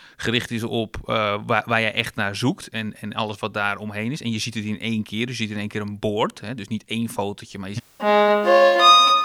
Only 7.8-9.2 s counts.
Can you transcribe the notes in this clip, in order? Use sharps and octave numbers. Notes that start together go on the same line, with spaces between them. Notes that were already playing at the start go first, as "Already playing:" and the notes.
G#3
F4 C#5
D#6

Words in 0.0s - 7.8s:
gericht is op eh, waar, waar jij echt naar zoekt en, en alles wat daar omheen is. En je ziet het in één keer, dus je ziet in één keer een boord. Hè? Dus niet één fotootje, maar je Ja.